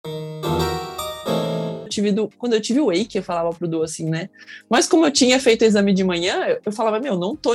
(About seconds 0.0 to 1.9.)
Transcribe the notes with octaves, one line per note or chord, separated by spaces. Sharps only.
D#3
E2 G2 D#3 D4 F4 G4
F#4 G4 A#4 E5 G5 A#5
D#5 A#5 D6 D#6
A2 C3 E3 A#3 C#4 D#4